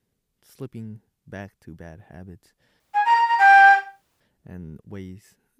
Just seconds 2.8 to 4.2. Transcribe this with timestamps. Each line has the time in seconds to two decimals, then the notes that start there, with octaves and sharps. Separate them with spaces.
2.94 G#5
3.05 A#5
3.16 A#5
3.28 A#5
3.39 G5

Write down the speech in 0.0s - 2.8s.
slipping back to bad habits